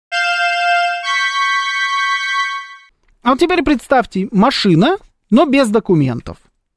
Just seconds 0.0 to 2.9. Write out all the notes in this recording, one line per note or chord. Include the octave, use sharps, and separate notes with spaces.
F5 G6 E7
C#6 G6 B6